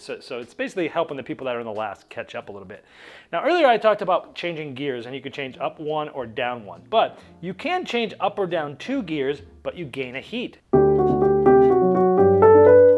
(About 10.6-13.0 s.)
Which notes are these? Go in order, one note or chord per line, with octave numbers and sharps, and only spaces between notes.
D2 G4
F#4
D2
G4
C3 G4
F#4
F#3
F#4
G2 G4
A4
D4
B4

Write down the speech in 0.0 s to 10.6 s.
So, so it's basically helping the people that are in the last catch up a little bit. Now, earlier I talked about changing gears, and you could change up one or down one. But you can change up or down two gears, but you gain a heat.